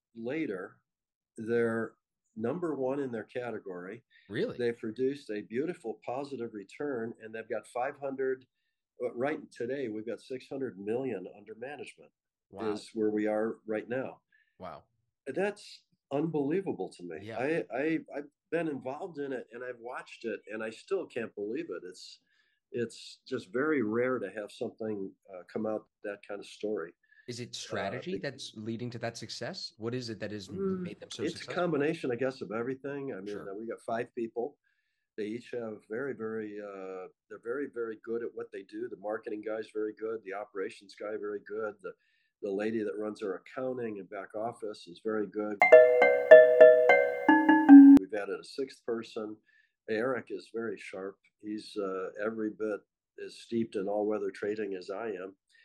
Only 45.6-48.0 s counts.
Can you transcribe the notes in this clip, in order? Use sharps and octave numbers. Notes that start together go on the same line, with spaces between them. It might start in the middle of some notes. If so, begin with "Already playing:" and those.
F#5
B4 D#5
C#5 F#5
B4 D#5
B4 D#5
C#5 F#5
D#4
D#4
C#4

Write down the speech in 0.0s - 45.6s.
later, they're number one in their category. Really? They produced a beautiful positive return, and they've got 500. Uh, right today, we've got 600 million under management. Wow. Is where we are right now. Wow. That's unbelievable to me. Yeah. I, I I've been involved in it and I've watched it and I still can't believe it. It's it's just very rare to have something uh, come out that kind of story. Is it strategy uh, that's leading to that success? What is it that has mm, made them so it's successful? a combination, I guess, of everything. I mean, sure. we got five people. They each have very, very, uh, they're very, very good at what they do. The marketing guy's very good. The operations guy, very good. The the lady that runs our accounting and back office is very good.